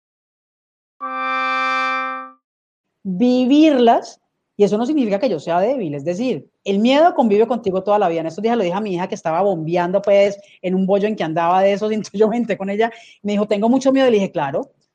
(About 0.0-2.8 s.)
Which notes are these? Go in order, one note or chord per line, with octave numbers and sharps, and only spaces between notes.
C4 D6